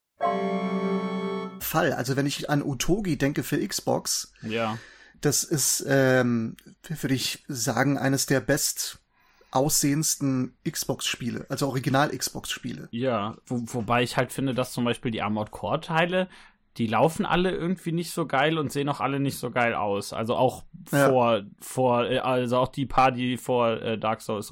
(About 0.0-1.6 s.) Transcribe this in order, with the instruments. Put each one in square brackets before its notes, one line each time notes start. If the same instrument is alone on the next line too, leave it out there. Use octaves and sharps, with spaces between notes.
[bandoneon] C3 A4 C#6 [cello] F#3 G3 [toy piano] D5 F5 C6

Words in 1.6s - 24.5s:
Fall. Also wenn ich an Utogi denke für Xbox, ja. das ist, ähm, würde ich sagen, eines der best aussehendsten Xbox-Spiele, also Original-Xbox-Spiele. Ja, wo, wobei ich halt finde, dass zum Beispiel die Armored Core-Teile, die laufen alle irgendwie nicht so geil und sehen auch alle nicht so geil aus. Also auch Ja. vor, vor, äh, also auch die paar, die vor äh, Dark Souls